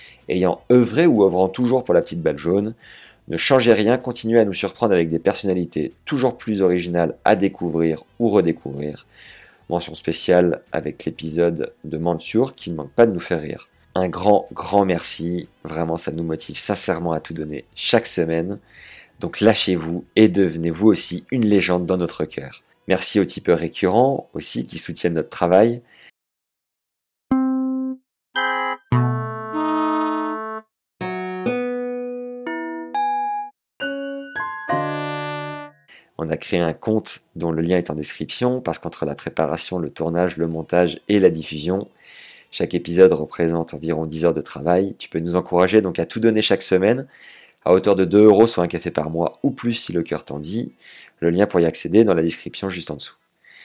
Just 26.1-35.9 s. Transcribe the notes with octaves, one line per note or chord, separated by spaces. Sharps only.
C4
C4 G#4 B5 G6
B2 A3
D#4
F#3
B3
E4
G#5
C#4 F#6 F7
A5 C6 G#6
D3 D4 F#4 C5 D#5 F5 C6 A#6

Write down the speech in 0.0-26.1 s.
ayant œuvré ou œuvrant toujours pour la petite balle jaune. Ne changez rien, continuez à nous surprendre avec des personnalités toujours plus originales à découvrir ou redécouvrir. Mention spéciale avec l'épisode de Mansour qui ne manque pas de nous faire rire. Un grand, grand merci. Vraiment, ça nous motive sincèrement à tout donner chaque semaine. Donc lâchez-vous et devenez vous aussi une légende dans notre cœur. Merci aux tipeurs récurrents aussi qui soutiennent notre travail.